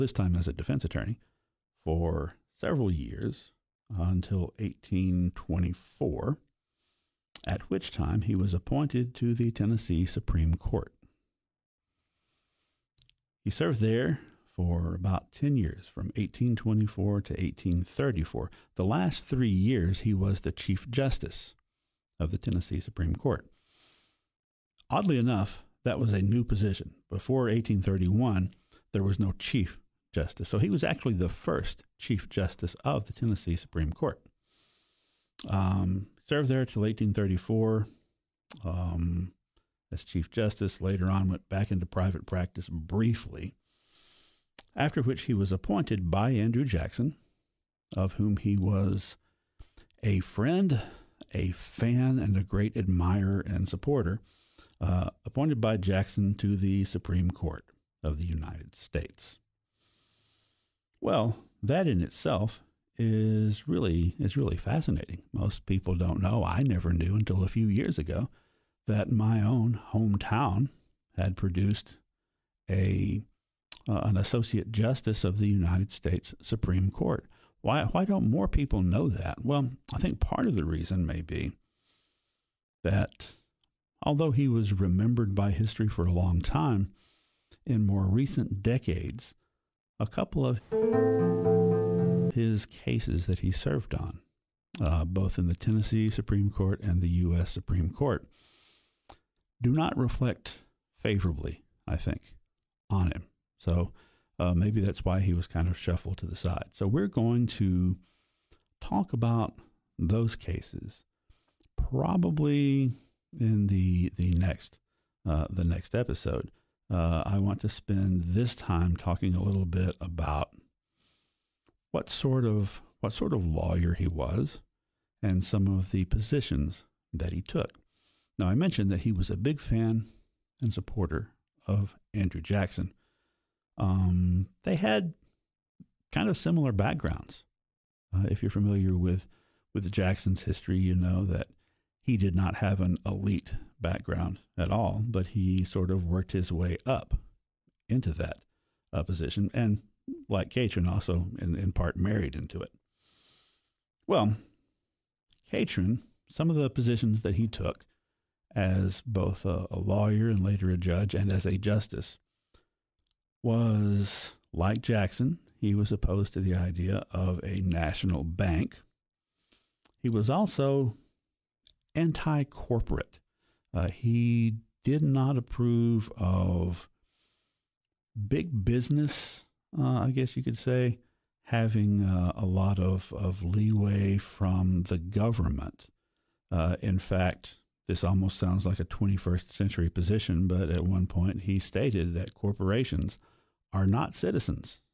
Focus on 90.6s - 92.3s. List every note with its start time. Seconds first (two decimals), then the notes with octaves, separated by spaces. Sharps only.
90.72 A3
90.82 A#3
90.92 A2 C4
91.19 F3
91.44 A2
91.71 F3
91.98 C3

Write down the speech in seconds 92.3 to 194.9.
his cases that he served on, uh, both in the Tennessee Supreme Court and the U.S. Supreme Court, do not reflect favorably, I think, on him. So uh, maybe that's why he was kind of shuffled to the side. So we're going to talk about those cases probably in the the next uh, the next episode. Uh, I want to spend this time talking a little bit about what sort of what sort of lawyer he was and some of the positions that he took. Now, I mentioned that he was a big fan and supporter of Andrew Jackson. Um, they had kind of similar backgrounds. Uh, if you're familiar with with Jackson's history, you know that he did not have an elite background at all, but he sort of worked his way up into that uh, position, and like Catron, also in, in part married into it. Well, Catron, some of the positions that he took as both a, a lawyer and later a judge and as a justice was like Jackson, he was opposed to the idea of a national bank. He was also anti corporate. Uh, he did not approve of big business, uh, I guess you could say, having uh, a lot of, of leeway from the government. Uh, in fact, this almost sounds like a 21st century position, but at one point he stated that corporations are not citizens